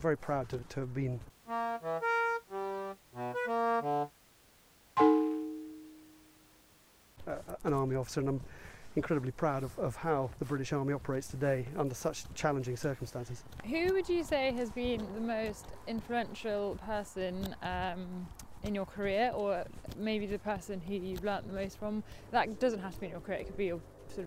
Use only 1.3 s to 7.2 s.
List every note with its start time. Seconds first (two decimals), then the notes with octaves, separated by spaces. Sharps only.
1.48 A#3
1.82 E3
2.02 A#4
2.50 G3
3.14 B2
3.34 B4
3.47 A#3
3.81 D3
4.97 D#4 A4 F#5 G#5 C6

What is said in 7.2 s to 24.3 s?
uh, an army officer, and I'm, incredibly proud of, of how the British Army operates today under such challenging circumstances. Who would you say has been the most influential person um, in your career, or maybe the person who you've learnt the most from? That doesn't have to be in your career; it could be your sort